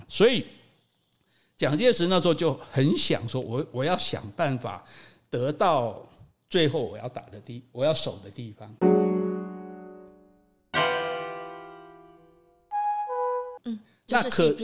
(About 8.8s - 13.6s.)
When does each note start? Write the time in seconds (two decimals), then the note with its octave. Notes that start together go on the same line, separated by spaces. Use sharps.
8.81 F#3 G#3 D4 F#4
10.74 E3 F4 G4 F#5
12.73 G#5
13.09 B4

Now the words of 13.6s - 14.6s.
嗯，那可